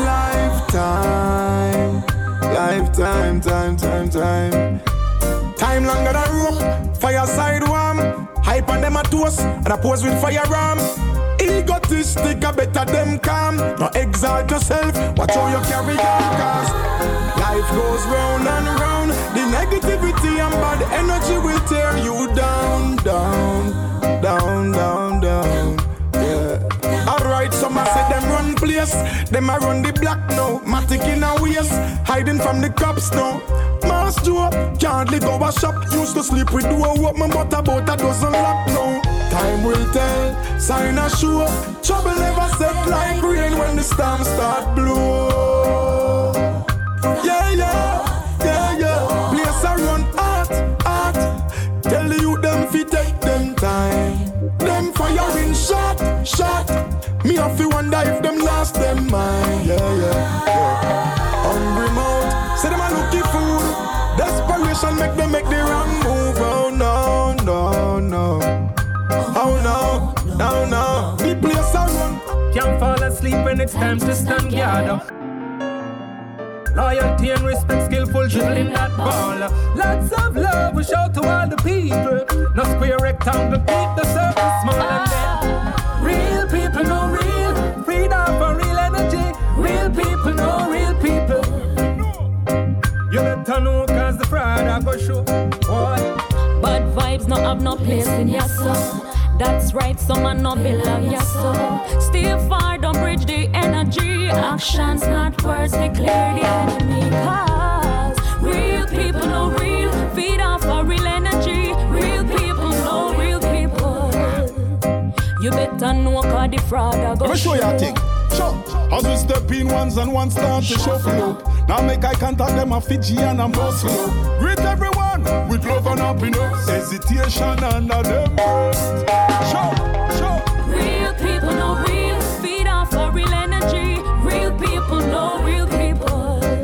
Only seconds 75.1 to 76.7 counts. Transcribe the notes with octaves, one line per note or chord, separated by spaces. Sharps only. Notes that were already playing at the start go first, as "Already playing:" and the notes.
Already playing: D2 F3
C3
A#3
C4 C#5
A#2
G3
A#2
A3 D5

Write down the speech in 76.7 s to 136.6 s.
Loyalty and respect, skillful dribbling that ball. Lots of love we show to all the people. No square rectangle, keep the circle small and then. Real people, no real. Freedom for real energy. Real people, no real people. You better know cause the fraud I go show. Boy. Bad vibes no have no place in your soul. That's right, someone no belong your soul. Stay far, don't bridge the energy. Actions, not words, declare the enemy. Cause real people no real, You better know cause the fraud I go Let me show you a thing. Sure. As we step in ones and one start to shuffle up. Now make eye contact them a Fiji and a muscle up. Greet everyone with love and happiness. Hesitation under them. Show, show. Real people no real, feed off a real energy. Real people no real people.